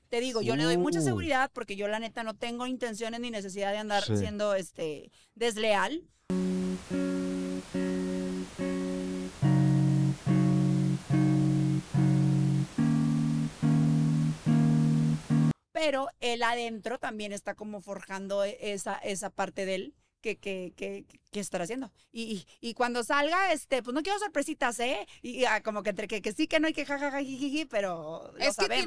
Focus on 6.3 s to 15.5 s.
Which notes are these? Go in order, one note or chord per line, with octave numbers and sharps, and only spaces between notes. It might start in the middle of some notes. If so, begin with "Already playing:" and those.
Already playing: F#3 C#4
F#3 C#4
F#3 C#4
F#3 C#4
C#3 F#3 D#4
C#3 F#3 D#4
C#3 F#3 D#4
C#3 F#3 D#4
D#3 A#3 C#4
D#3 A#3 C#4
D#3 A#3 C#4
D#3 A#3 C#4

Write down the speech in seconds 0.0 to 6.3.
Te digo, yo le doy mucha Uh. seguridad porque yo la neta no tengo intenciones ni necesidad de andar Sí. siendo este desleal,